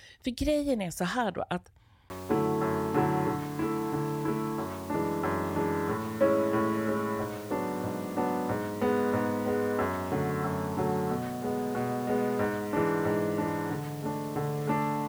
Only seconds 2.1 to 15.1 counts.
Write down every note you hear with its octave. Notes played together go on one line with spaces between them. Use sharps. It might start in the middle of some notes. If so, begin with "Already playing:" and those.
Already playing: F#2
D3 F#3 A3 E4
F#2
D3 F#3 A3 E4
D3
A3 E4
D3
A3 E4
F#2
E3 G#3 D4
F#2
E3 G#3 D4
A2
G#3 C#4 E4
A2
G#3 C#4 E4
G#2
F#3 B3 D4
G#2
F#3 B3 D4
G#2
G#3 B3
G#2
G#3 B3
F#2
D3 F#3 A3
F#2
D3 F#3 A3
B2
G#3 B3
B2
G#3 B3
G#2
E3 G#3 D4
G#2
E3 G#3 D4
D3
A3 D4
D3
A3 D4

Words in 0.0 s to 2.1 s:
För grejen är så här då, att